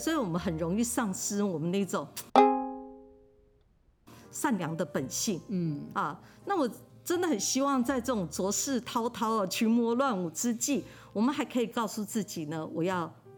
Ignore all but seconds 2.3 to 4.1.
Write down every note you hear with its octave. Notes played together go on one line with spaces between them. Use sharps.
C4 G#4